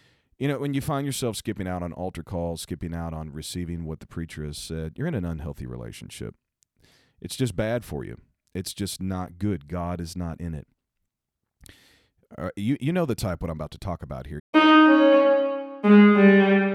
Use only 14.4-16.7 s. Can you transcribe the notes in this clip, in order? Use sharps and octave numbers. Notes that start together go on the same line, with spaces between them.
D#4
C#4
G#3
G3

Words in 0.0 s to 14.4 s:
You know, when you find yourself skipping out on altar calls, skipping out on receiving what the preacher has said, you're in an unhealthy relationship. It's just bad for you. It's just not good. God is not in it. Uh, you you know the type what I'm about to talk about here.